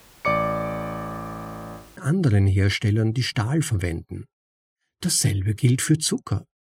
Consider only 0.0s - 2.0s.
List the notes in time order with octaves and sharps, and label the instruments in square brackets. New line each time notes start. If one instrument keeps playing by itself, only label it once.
[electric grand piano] A1 D5 D6 C#7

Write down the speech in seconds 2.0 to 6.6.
anderen Herstellern, die Stahl verwenden. Dasselbe gilt für Zucker